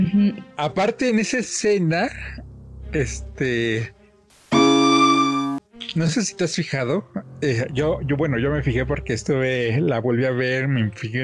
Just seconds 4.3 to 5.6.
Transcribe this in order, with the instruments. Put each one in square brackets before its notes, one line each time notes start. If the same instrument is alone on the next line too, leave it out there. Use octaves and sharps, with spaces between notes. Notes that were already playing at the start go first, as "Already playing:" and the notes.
[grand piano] C#3 [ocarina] E4 [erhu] D6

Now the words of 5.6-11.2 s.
No sé si te has fijado. Eh, yo, yo, bueno, yo me fijé porque estuve, la volví a ver, me fijé